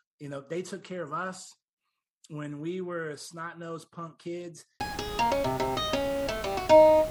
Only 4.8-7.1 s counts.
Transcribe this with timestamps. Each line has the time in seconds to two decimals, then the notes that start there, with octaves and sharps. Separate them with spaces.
4.81 G#5
4.99 G#4
5.19 A#3
5.32 C#4
5.44 C3
5.60 C3
5.77 D#5
5.93 C#4
6.29 A3
6.44 G3
6.57 F#4
6.69 D#4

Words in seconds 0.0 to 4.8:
You know they took care of us. When we were snot-nosed punk kids